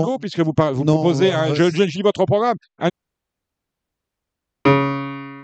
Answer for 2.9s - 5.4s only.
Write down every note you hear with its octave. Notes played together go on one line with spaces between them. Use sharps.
C#3